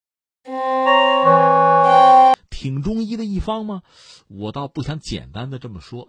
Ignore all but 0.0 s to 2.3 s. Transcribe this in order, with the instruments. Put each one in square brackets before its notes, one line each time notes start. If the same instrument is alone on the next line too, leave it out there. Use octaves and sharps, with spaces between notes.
[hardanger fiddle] C4
[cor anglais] C#5 [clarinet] A#5
[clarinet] E3 [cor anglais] C#5
[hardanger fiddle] C4 G5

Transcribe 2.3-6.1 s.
挺中医的一方吗？我倒不想简单的这么说。